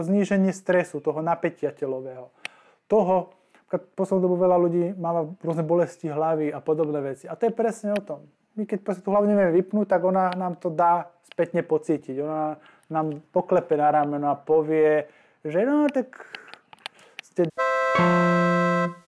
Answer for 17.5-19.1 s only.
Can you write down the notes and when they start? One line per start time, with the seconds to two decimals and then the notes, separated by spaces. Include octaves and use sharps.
17.58 C5 E5
17.95 F3 C#5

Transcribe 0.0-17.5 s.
zníženie stresu, toho napätia telového, toho, poslednú dobu veľa ľudí má rôzne bolesti hlavy a podobné veci. A to je presne o tom. My keď proste tú hlavu nevieme vypnúť, tak ona nám to dá spätne pocítiť. Ona nám poklepe na rameno a povie, že no tak ste